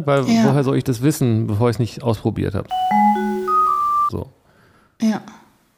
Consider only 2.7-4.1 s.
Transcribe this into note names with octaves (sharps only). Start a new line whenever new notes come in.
F#5
G#3
F#4
D#6
D6